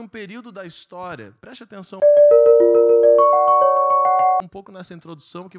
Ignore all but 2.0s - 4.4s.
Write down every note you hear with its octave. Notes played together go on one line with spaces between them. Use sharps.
D5
D5
A#4
A#4
F4
A#4
A#4
D5
C#6
F#5
C#6
C#5
C#6
C#6
F#5
F#5